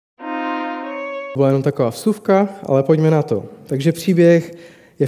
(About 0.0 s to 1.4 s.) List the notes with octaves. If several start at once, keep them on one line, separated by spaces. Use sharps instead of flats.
C4 D#4 F4
C#5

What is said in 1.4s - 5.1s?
byla jenom taková vsuvka, ale pojďme na to. Takže příběh je